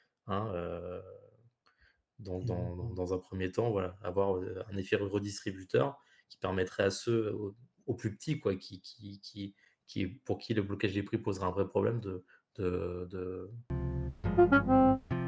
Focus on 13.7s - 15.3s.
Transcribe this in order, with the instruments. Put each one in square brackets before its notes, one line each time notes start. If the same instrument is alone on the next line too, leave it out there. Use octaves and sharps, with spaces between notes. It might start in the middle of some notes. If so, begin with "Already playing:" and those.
Already playing: [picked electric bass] C#2 C3 F3
G#1 G2 F3 G#3
[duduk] F4
C#4
C4
[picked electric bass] C3 F3